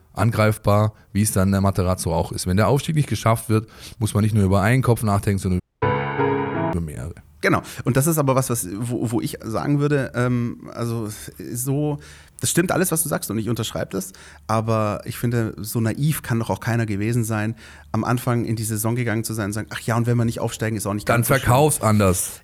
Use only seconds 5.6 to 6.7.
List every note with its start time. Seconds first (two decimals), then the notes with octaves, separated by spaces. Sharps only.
5.82 C#2 A4 B4
6.18 C#3 G#4 A#4
6.55 E3